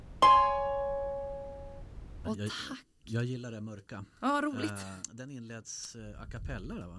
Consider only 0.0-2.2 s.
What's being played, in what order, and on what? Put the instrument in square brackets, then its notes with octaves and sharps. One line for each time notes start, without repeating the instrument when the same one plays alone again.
[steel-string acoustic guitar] C#5 G#5 [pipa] C6